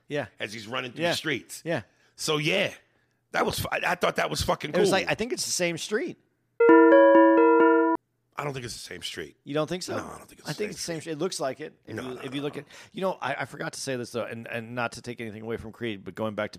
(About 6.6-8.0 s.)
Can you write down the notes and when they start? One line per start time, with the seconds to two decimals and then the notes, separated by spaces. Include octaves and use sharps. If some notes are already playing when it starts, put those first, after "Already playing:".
Already playing: A#4
6.69 E4
6.92 C#5
7.15 E4
7.38 A#4
7.60 E4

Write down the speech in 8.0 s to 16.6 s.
I don't think it's the same street. You don't think so? No, I don't think it's I the think same it's the same. Street. It looks like it. If, No, you, no, if you look at, you know, I, I forgot to say this though, and, and not to take anything away from Creed, but going back to